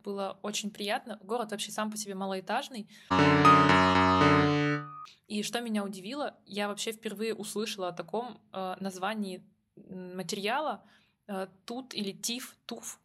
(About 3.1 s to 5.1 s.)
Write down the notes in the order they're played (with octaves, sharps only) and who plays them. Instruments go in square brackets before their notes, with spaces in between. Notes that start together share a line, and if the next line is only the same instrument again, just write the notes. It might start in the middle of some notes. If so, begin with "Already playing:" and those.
Already playing: [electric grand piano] F#2 D6
D3
F#2 D#6
F#2
F#2
D3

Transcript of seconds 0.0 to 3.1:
Было очень приятно. Город вообще сам по себе малоэтажный.